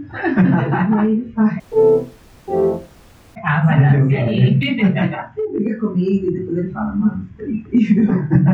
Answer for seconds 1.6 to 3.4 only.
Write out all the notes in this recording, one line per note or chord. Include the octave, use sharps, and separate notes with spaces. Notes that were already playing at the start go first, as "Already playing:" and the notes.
C3 E3 B3 A4
F2 E3 A3 C4 G4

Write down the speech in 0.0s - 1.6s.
e aí ele faz.